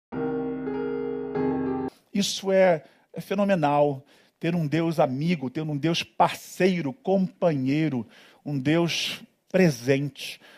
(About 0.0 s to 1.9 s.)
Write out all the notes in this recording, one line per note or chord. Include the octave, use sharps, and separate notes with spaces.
C2 C3 D#3 A#4
G#4
A#4
F2 C3 D#3 G#4
G#4
G4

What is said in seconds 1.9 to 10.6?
Isso é, é fenomenal. Ter um Deus amigo, ter um Deus parceiro, companheiro, um Deus presente,